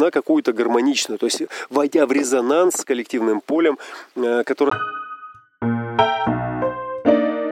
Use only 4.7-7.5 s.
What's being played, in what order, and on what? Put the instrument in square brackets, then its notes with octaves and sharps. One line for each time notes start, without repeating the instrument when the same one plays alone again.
[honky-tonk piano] D#6 F#6
A#2
A4 E5 G5 A#5 E6
B1
C5
A#3 D4 D#4 D5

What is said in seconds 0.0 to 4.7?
на какую-то гармоничную, то есть войдя в резонанс с коллективным полем, э, который